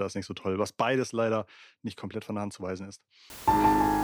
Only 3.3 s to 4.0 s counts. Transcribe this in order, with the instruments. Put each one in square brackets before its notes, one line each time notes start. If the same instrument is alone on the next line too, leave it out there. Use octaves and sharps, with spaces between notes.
[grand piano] G#1 G#2 G#3 [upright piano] A5
[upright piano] A5
G#5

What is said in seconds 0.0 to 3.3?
ist nicht so toll, was beides leider nicht komplett von der Hand zu weisen ist.